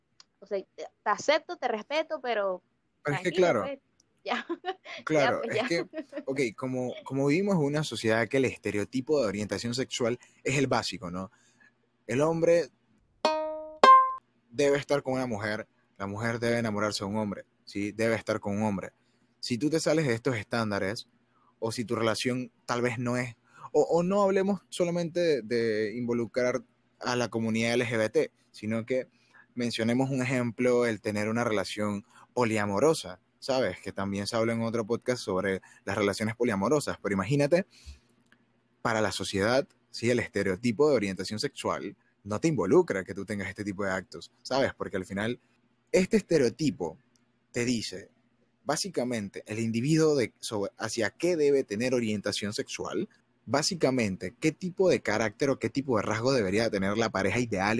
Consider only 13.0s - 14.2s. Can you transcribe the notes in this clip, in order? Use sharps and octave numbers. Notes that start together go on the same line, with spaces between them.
D#4
C5